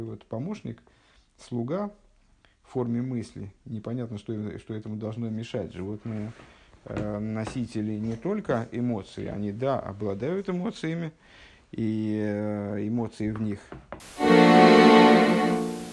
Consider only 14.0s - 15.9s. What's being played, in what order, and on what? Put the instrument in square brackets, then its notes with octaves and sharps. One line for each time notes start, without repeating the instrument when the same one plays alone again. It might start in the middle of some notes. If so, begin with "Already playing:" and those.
[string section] F3 A3 A#3 D4 F#4